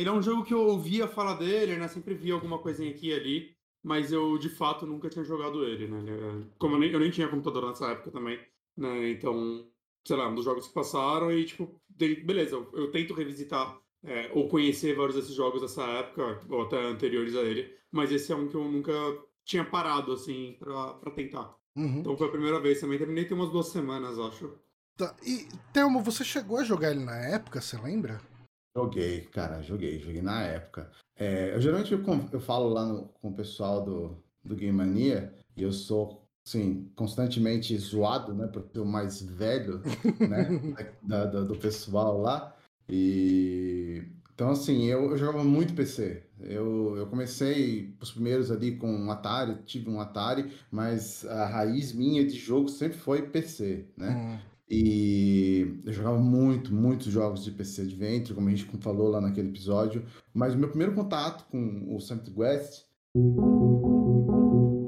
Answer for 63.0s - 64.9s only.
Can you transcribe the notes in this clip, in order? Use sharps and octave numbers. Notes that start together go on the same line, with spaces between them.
B2
G#3 B3
B2
G#3 B3
B2
G#3 B3
B2